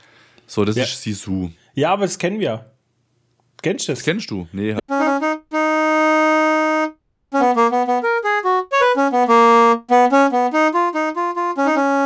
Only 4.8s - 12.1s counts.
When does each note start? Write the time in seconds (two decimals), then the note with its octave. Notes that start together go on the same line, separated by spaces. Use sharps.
4.90 C#4
4.99 D#4
5.06 C#4
5.21 D#4
5.53 D#4
7.34 C#4
7.40 B3
7.56 A#3
7.72 B3
7.87 B3
8.03 A#4
8.24 G#4
8.44 F#4
8.72 C#5
8.81 B4
8.97 C#4
9.12 B3
9.28 A#3
9.91 B3
10.12 C#4
10.32 B3
10.53 D#4
10.74 F4
10.94 D#4
11.16 F4
11.36 F4
11.57 C#4
11.66 D#4
11.76 C#4